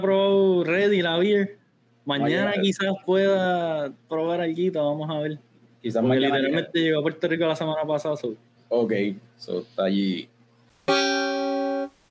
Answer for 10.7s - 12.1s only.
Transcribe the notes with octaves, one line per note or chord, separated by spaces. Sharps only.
C#4 G4